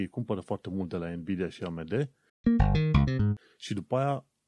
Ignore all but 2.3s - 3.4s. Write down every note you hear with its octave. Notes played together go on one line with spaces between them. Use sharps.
A#3
G1
D#3
C#2
C3
G#2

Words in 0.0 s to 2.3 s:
Ei cumpără foarte mult de la Nvidia și AMD